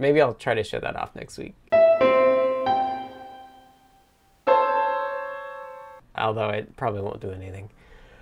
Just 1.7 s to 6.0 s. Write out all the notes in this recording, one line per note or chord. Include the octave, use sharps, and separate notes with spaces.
E5
C4
G5
C5 C#5 A5 E6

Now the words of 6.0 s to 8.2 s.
although I probably won't do anything.